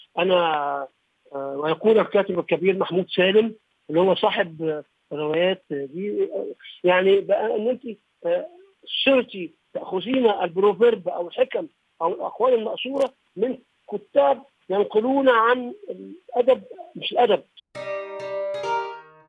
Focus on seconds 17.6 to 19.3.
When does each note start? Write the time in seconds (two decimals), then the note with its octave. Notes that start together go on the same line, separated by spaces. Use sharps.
17.75 G3 D#4 G4
18.20 G3
18.54 G#4
18.63 D#3 G4 A#4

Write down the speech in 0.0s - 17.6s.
أنا آه، ويقول الكاتب الكبير محمود سالم اللي هو صاحب روايات دي. يعني بقى إن أنت آه، صرتي تأخذين البروفيرب أو الحكم أو الأقوال المأثورة من كتاب ينقلون عن الأدب مش الأدب